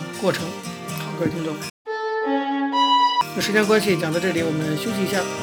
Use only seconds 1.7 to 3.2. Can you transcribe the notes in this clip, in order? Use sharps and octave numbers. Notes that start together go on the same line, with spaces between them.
A4
C#4
B5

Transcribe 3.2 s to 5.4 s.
那时间关系讲到这里，我们休息一下，